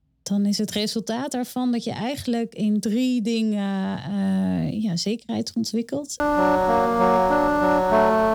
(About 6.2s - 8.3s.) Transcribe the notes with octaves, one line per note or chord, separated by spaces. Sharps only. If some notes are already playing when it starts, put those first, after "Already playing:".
Already playing: D4
F#3
A#3
F#3
D4
F#3
A3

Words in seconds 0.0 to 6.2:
Dan is het resultaat daarvan dat je eigenlijk in drie dingen eh, ja, zekerheid ontwikkelt.